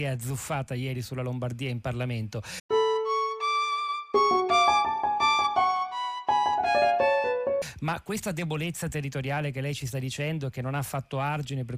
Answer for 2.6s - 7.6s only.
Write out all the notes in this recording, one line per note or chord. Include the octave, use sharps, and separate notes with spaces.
A4 B5
C#6
D6
G#4 C#6
F#4
F5 D6
G#5
A5
G#5
A5 D6
G#5
F#5 C#6
B5
G#5 B5
G#5
F#5
F5 G#5
D5
F5
C#5 A5
B4
C#5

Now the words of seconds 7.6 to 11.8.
ma questa debolezza territoriale che lei ci sta dicendo, che non ha fatto argine, per